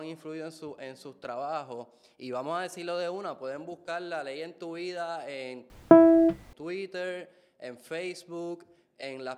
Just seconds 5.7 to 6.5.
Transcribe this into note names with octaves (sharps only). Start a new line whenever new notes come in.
E4